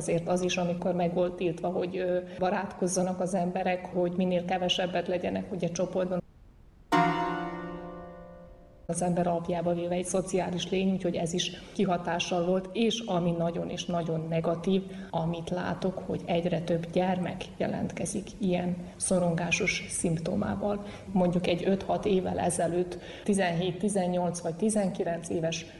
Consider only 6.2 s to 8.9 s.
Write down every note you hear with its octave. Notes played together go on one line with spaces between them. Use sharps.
E3 F3 D4 F#4 F5 A#5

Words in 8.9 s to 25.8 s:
az ember alapjába véve egy szociális lény, úgyhogy ez is kihatással volt, és ami nagyon és nagyon negatív, amit látok, hogy egyre több gyermek jelentkezik ilyen szorongásos szimptomával. Mondjuk egy 5-6 évvel ezelőtt 17-18 vagy 19 éves